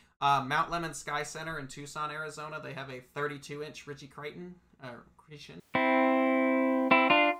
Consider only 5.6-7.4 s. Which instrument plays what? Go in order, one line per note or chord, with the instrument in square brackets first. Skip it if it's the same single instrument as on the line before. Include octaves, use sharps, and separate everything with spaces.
[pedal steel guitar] C4 E4
C4 E4
D4 F4